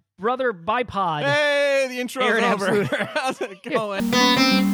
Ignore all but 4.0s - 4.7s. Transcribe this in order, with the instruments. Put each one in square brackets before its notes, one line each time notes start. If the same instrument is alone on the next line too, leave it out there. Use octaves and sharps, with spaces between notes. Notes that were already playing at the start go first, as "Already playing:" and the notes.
Already playing: [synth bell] G3 A#3
[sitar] B3
[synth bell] C#4
[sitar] C4
[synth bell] G3